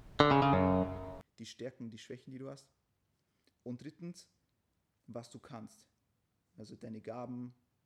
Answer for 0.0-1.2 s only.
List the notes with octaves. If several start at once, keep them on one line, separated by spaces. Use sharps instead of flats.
D3
C#3
C#3
F#2